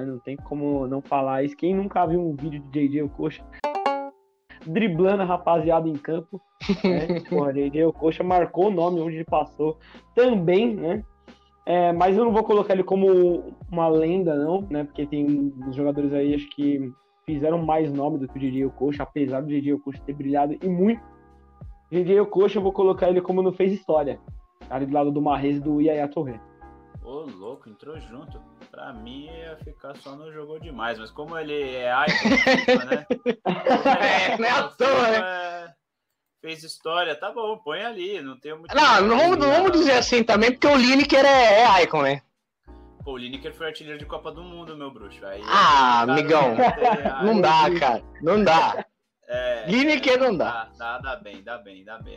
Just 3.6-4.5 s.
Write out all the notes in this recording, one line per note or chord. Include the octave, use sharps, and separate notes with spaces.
D4
G4
C#4